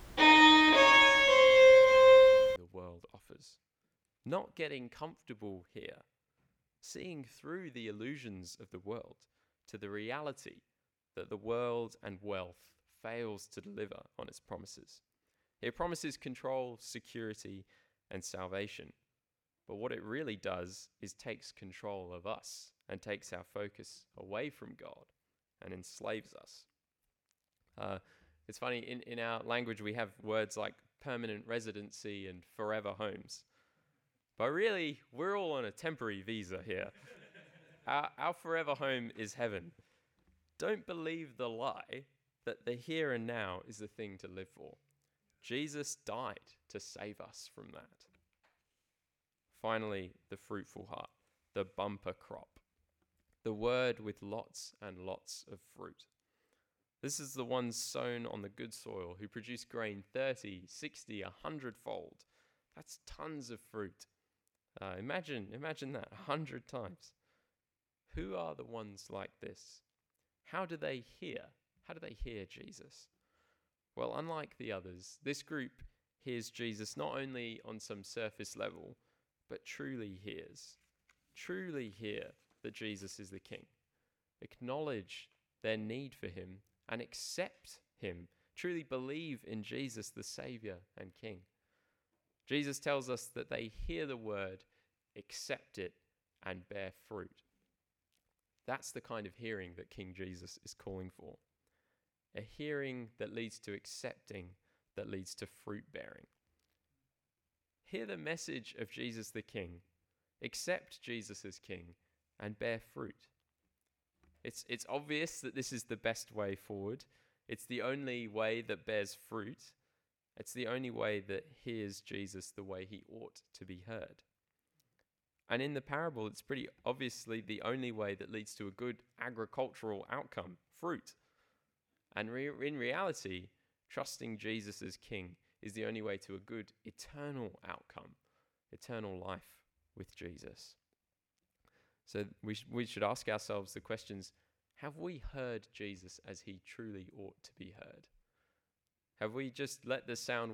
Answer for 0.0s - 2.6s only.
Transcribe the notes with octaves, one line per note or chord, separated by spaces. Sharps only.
D#4
C#5
C5
C5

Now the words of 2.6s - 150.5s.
the world offers. Not getting comfortable here seeing through the illusions of the world to the reality that the world and wealth fails to deliver on its promises. It promises control, security, and salvation. But what it really does is takes control of us and takes our focus away from God and enslaves us. Uh, it's funny, in, in our language, we have words like permanent residency and forever homes. But really, we're all on a temporary visa here. our, our forever home is heaven. Don't believe the lie that the here and now is the thing to live for. Jesus died to save us from that. Finally, the fruitful heart, the bumper crop, the word with lots and lots of fruit. This is the ones sown on the good soil who produce grain 30, 60, 100 fold. That's tons of fruit. Uh, imagine, imagine that a hundred times. Who are the ones like this? How do they hear? How do they hear Jesus? Well, unlike the others, this group hears Jesus not only on some surface level, but truly hears, truly hear that Jesus is the King, acknowledge their need for him, and accept him, truly believe in Jesus, the Savior and King. Jesus tells us that they hear the word, accept it, and bear fruit. That's the kind of hearing that King Jesus is calling for. A hearing that leads to accepting, that leads to fruit bearing. Hear the message of Jesus the King, accept Jesus as King, and bear fruit. It's, it's obvious that this is the best way forward. It's the only way that bears fruit. It's the only way that hears Jesus the way he ought to be heard. And in the parable, it's pretty obviously the only way that leads to a good agricultural outcome fruit. And re- in reality, trusting Jesus as king is the only way to a good eternal outcome, eternal life with Jesus. So we, sh- we should ask ourselves the questions have we heard Jesus as he truly ought to be heard? Have we just let the sound